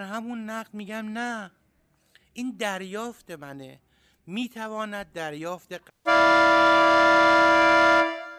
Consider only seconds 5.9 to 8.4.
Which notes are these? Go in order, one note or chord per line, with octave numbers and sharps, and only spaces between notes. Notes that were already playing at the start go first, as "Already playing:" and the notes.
E4 D5 F5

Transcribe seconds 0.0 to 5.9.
همون نقد میگم نه. این دریافت منه. می‌تواند دریافت